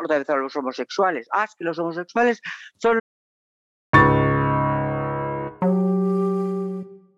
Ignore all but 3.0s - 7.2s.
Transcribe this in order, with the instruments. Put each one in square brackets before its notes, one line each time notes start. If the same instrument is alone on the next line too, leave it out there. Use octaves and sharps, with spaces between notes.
[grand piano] C#2 G#2 C#6 A6
[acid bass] F#3 [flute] G4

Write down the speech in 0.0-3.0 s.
otra vez a los homosexuales. Ah, es que los homosexuales son